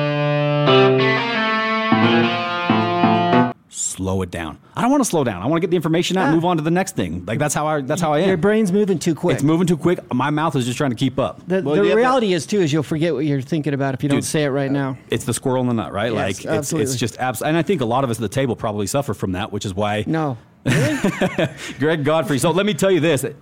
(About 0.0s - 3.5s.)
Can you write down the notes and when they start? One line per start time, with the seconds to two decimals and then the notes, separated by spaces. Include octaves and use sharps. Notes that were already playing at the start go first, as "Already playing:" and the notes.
Already playing: D3
0.67 C3 G3
1.00 A3
1.17 A#3
1.35 A3
1.92 A2
2.02 A#2 F3
2.12 E3
2.22 F3
2.70 A2
3.03 A2
3.32 B2